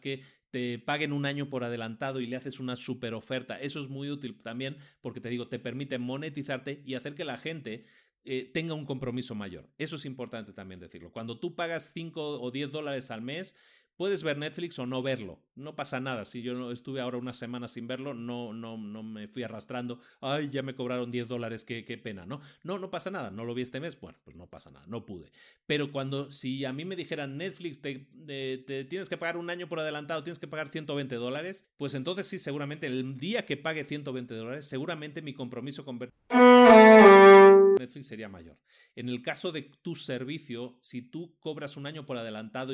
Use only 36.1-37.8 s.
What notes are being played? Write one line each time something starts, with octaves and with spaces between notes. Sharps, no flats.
B3
A3
G3